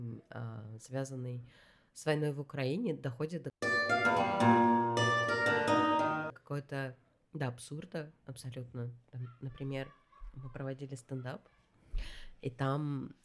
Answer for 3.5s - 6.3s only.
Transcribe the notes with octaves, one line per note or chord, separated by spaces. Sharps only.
D5
F5
E2
G3
A#2
D5
A#4
D3
D#4
D#3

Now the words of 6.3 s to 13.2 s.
какой-то, до абсурда абсолютно. Там, например, мы проводили стендап, и там